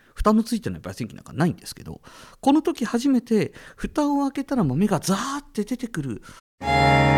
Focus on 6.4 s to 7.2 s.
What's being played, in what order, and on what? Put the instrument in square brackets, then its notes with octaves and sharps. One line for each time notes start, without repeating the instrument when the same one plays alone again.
[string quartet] D#2 C#3 G#3 D#4 F5 G#5